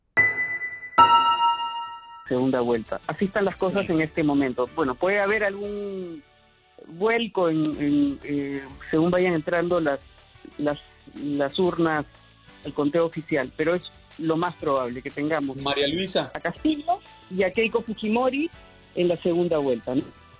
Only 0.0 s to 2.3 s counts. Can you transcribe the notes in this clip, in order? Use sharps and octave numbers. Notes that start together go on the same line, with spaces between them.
B6
A#5 E6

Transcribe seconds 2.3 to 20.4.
segunda vuelta. Así están las cosas en este momento. Bueno, puede haber algún vuelco en, eh, según vayan entrando las, las, las urnas al conteo oficial, pero es lo más probable que tengamos María Luisa a Castillo y a Keiko Fujimori en la segunda vuelta.